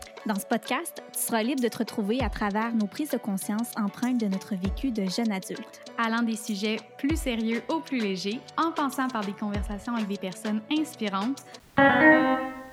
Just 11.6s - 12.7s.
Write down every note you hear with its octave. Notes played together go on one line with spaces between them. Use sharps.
C#4
B3
D#4
C4